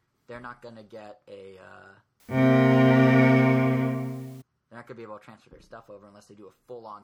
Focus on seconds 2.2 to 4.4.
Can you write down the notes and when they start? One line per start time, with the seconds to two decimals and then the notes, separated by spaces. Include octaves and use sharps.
2.31 C3 A#3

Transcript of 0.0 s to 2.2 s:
they're not gonna get a. Uh,